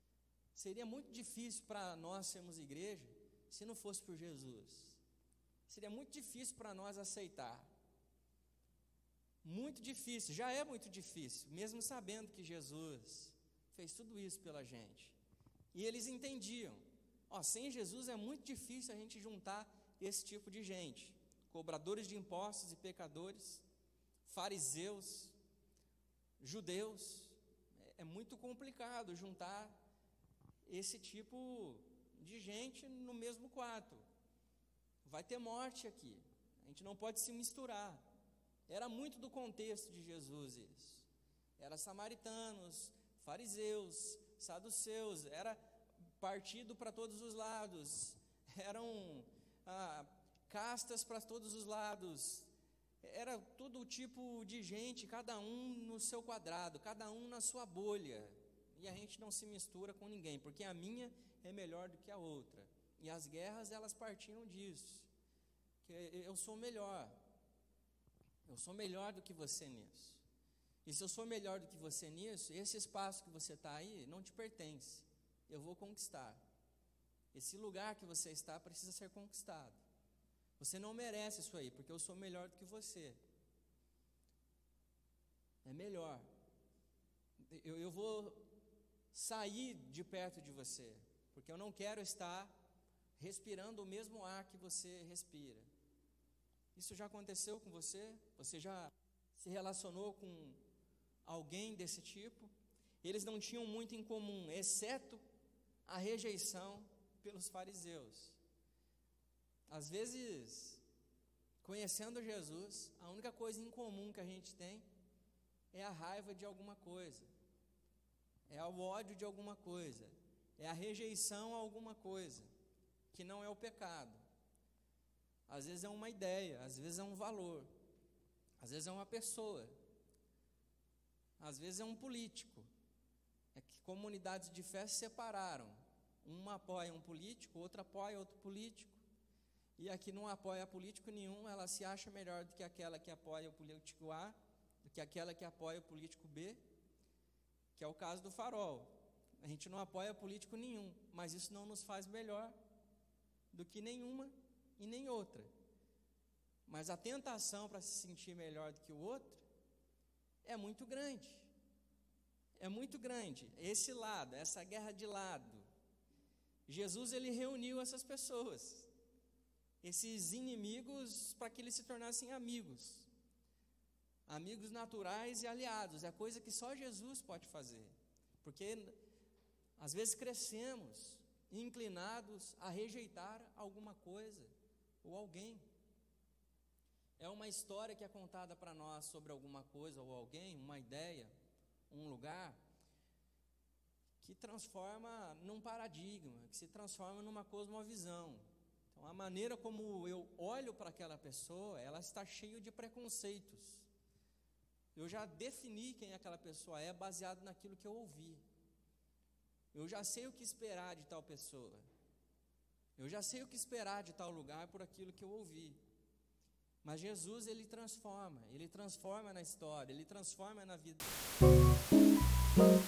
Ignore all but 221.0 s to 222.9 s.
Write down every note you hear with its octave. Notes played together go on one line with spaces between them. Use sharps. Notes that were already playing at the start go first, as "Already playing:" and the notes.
D2 B2 F#4 C5 D5 C#6
G#3 C#4 D#4 E4
B1 B5
F#3 G#3 F#4 A#4 C5 D#5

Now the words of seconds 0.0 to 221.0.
Seria muito difícil para nós sermos igreja se não fosse por Jesus. Seria muito difícil para nós aceitar. Muito difícil, já é muito difícil, mesmo sabendo que Jesus fez tudo isso pela gente. E eles entendiam: ó, sem Jesus é muito difícil a gente juntar esse tipo de gente, cobradores de impostos e pecadores fariseus, judeus. É, é muito complicado juntar esse tipo de gente no mesmo quarto. Vai ter morte aqui. A gente não pode se misturar. Era muito do contexto de Jesus isso. Era samaritanos, fariseus, saduceus, era partido para todos os lados, eram ah, castas para todos os lados, era todo tipo de gente, cada um no seu quadrado, cada um na sua bolha. E a gente não se mistura com ninguém, porque a minha é melhor do que a outra. E as guerras, elas partiram disso. Que eu sou melhor. Eu sou melhor do que você nisso. E se eu sou melhor do que você nisso, esse espaço que você está aí não te pertence. Eu vou conquistar. Esse lugar que você está precisa ser conquistado. Você não merece isso aí, porque eu sou melhor do que você. É melhor. Eu, eu vou sair de perto de você, porque eu não quero estar respirando o mesmo ar que você respira. Isso já aconteceu com você? Você já se relacionou com alguém desse tipo? Eles não tinham muito em comum, exceto a rejeição pelos fariseus. Às vezes, conhecendo Jesus, a única coisa em comum que a gente tem é a raiva de alguma coisa, é o ódio de alguma coisa, é a rejeição a alguma coisa, que não é o pecado. Às vezes é uma ideia, às vezes é um valor, às vezes é uma pessoa, às vezes é um político. É que comunidades de fé se separaram. Uma apoia um político, outra apoia outro político e aqui não apoia político nenhum, ela se acha melhor do que aquela que apoia o político A, do que aquela que apoia o político B, que é o caso do farol. A gente não apoia político nenhum, mas isso não nos faz melhor do que nenhuma e nem outra. Mas a tentação para se sentir melhor do que o outro é muito grande. É muito grande. Esse lado, essa guerra de lado. Jesus ele reuniu essas pessoas esses inimigos para que eles se tornassem amigos. Amigos naturais e aliados, é coisa que só Jesus pode fazer. Porque às vezes crescemos inclinados a rejeitar alguma coisa ou alguém. É uma história que é contada para nós sobre alguma coisa ou alguém, uma ideia, um lugar, que transforma num paradigma, que se transforma numa cosmovisão. Então, a maneira como eu olho para aquela pessoa, ela está cheia de preconceitos. Eu já defini quem aquela pessoa é baseado naquilo que eu ouvi. Eu já sei o que esperar de tal pessoa. Eu já sei o que esperar de tal lugar por aquilo que eu ouvi. Mas Jesus, ele transforma, ele transforma na história, ele transforma na vida